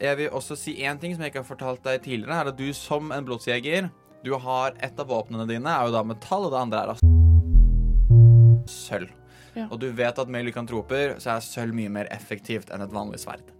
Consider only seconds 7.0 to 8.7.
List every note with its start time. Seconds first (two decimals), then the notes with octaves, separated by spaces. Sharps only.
7.02 E2
7.53 E1
8.10 A#2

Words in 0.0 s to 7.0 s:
Jeg vil også si én ting som jeg ikke har fortalt deg tidligere. er at Du som en blodsjeger Du har Et av våpnene dine er jo da metall, og det andre er av